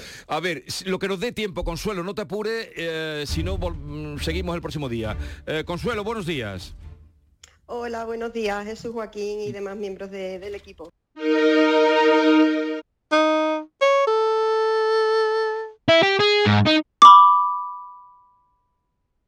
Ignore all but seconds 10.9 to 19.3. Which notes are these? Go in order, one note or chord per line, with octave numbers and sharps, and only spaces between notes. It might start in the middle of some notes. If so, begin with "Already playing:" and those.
D#4 A#4
D#4
C#5
A4
E4
G4
G#4
G#2
D#4
B5 D6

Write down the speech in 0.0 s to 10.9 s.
A ver, lo que nos dé tiempo, Consuelo, no te apure, eh, si no mm, seguimos el próximo día. Eh, Consuelo, buenos días. Hola, buenos días, Jesús Joaquín y demás miembros de- del equipo.